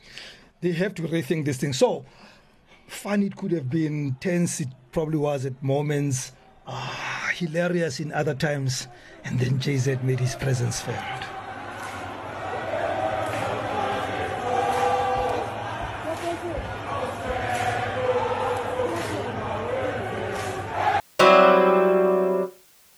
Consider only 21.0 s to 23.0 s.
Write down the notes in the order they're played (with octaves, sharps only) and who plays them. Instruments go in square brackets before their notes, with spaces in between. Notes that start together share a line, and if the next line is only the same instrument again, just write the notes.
[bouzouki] F#3 G3 C4 E4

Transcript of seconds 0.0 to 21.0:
They have to rethink this thing. So, fun it could have been, tense it probably was at moments, ah, hilarious in other times, and then JZ made his presence felt.